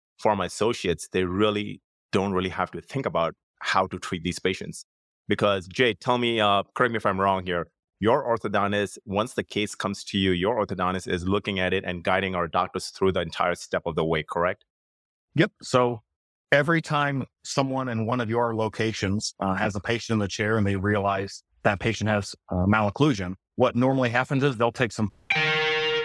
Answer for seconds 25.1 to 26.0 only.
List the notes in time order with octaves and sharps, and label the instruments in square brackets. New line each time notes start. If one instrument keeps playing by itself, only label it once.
[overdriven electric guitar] A#4 G5